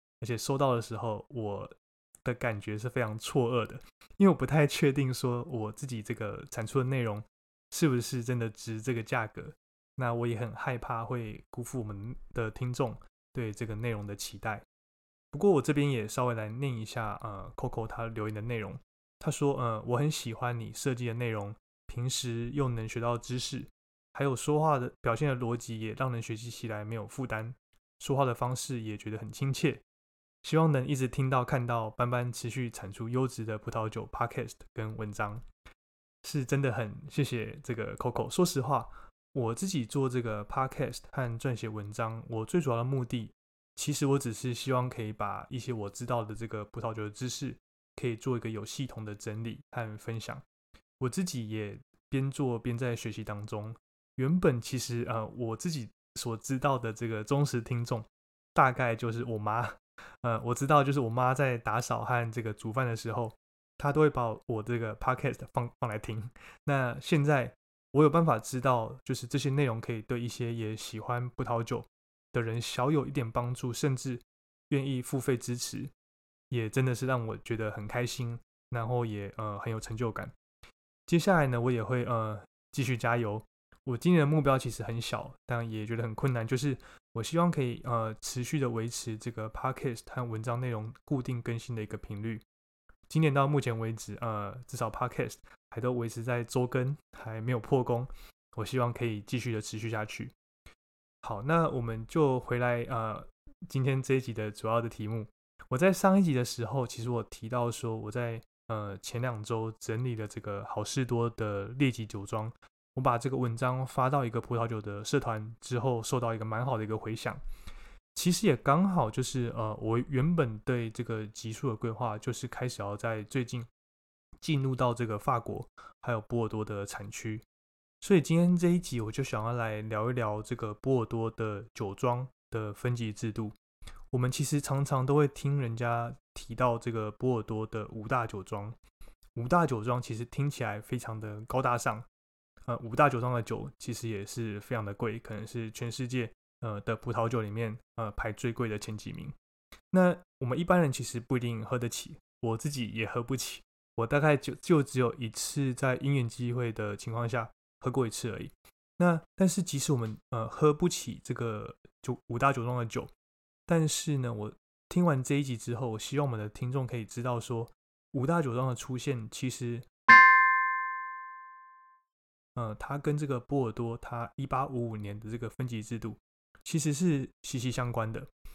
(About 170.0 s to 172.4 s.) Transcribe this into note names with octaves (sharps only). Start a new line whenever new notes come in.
C6 G6 A6 C7